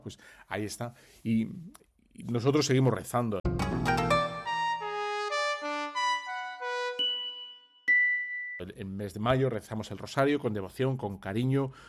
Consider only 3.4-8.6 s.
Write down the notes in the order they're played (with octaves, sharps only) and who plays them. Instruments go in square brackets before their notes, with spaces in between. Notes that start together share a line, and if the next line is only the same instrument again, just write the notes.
[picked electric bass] G1 C2 F3
[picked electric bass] C2 F#2 [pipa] C#4 G#4
[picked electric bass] A1 B2 E3
[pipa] G#4 A#4 G5
A#3 A4
D5
[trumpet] A#5
G#4
D5
D4
B5
F#5
B4
[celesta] F#7
B6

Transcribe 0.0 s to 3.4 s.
Pues ahí está. Y, nosotros seguimos rezando.